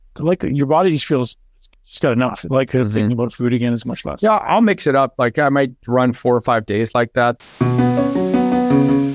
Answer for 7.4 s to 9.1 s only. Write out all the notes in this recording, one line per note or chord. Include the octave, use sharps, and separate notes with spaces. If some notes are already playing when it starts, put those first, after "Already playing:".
B2
B3
C#4
F#3
B3
B3
C#3
C#3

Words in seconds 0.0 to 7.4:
like your body just feels just got enough. Like mm-hmm. thinking about food again is much less. Yeah, I'll mix it up. Like I might run four or five days like that.